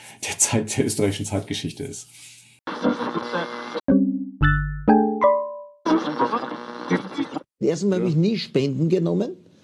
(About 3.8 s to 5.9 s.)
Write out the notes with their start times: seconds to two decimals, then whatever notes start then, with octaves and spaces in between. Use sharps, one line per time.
3.88 G3 C4 C#4
4.41 G1 D3 E6 F#6 A6
4.88 A3 D4 G#4 A4 G5 G#5
5.21 D5 B5 C6